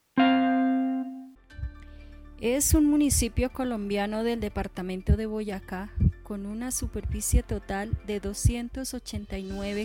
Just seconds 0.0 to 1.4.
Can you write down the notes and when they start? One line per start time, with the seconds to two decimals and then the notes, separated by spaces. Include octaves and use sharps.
0.18 C4 F5